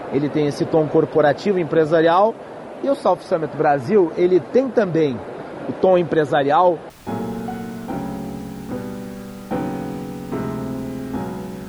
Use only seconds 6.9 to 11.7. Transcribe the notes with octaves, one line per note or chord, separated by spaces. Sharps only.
C2 A#2 F#3 A3 G#5
F#5
D2 C#3 F#3 B3 G5
B2 G3 B3
D#2 C#3 F#3 B3 G5
D2 C3 F3 G#3
C#2 B2 F#3 G#5